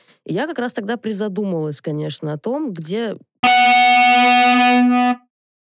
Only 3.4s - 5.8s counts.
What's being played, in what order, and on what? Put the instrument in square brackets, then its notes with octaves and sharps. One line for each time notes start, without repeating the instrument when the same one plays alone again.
[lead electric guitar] B3 F#5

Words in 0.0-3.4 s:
И я как раз тогда призадумалась, конечно, о том, где,